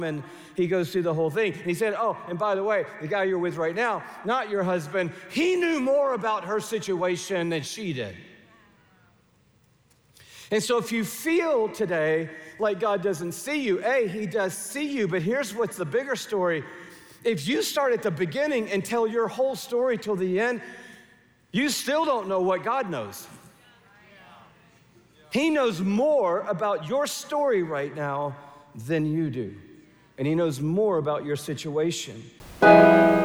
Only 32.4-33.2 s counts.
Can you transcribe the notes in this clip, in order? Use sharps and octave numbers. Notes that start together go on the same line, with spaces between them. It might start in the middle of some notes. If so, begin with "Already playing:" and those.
F3 G3 E4 G#4 B4 D#5 G#5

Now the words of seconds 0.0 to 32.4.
And he goes through the whole thing. And he said, Oh, and by the way, the guy you're with right now, not your husband, he knew more about her situation than she did. And so, if you feel today like God doesn't see you, A, He does see you, but here's what's the bigger story. If you start at the beginning and tell your whole story till the end, you still don't know what God knows. He knows more about your story right now than you do. And He knows more about your situation.